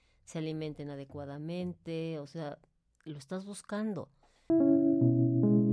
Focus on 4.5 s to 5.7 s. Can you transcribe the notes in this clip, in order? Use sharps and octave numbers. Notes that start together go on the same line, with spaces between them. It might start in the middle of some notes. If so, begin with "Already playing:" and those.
Already playing: E4
C#4
B2
G#3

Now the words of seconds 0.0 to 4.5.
se alimenten adecuadamente, o sea, lo estás buscando.